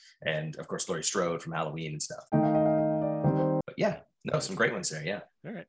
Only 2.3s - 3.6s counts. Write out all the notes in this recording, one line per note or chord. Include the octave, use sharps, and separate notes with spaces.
D#3 A3 D#4 G5
F5
D#5
F5
D#5
D5
D#3 G3 C4 C5
C5